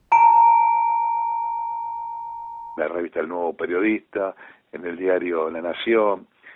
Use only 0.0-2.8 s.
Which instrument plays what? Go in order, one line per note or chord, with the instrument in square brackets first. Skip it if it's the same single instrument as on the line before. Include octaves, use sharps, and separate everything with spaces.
[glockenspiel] A5 A#5 D7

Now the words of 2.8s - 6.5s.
la revista El Nuevo Periodista, en el diario La Nación.